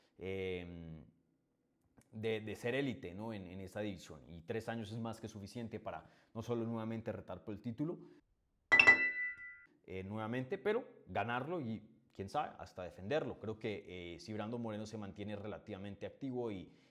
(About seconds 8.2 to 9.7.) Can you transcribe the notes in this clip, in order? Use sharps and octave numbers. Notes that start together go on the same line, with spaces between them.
B6
E7
B6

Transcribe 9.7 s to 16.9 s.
eh, nuevamente, pero ganarlo y quién sabe, hasta defenderlo. Creo que eh, si Brando Moreno se mantiene relativamente activo y,